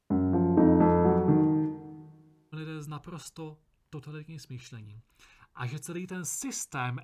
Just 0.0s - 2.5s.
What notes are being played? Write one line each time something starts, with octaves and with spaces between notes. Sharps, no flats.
F#2
F3
F2 C4 D#4
F2
F#3
D#3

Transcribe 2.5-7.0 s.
lidé s naprosto totalitním smýšlením. A že celý ten systém